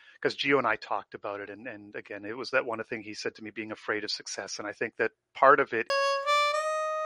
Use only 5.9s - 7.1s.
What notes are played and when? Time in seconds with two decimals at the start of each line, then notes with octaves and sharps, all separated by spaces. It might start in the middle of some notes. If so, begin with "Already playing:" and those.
Already playing: C#5
6.26 D5
6.53 D#5